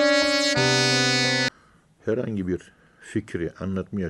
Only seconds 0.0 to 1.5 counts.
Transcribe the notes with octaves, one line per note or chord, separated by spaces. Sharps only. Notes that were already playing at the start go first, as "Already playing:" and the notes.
Already playing: C#4 D4
D4
C3 B3
C4
C4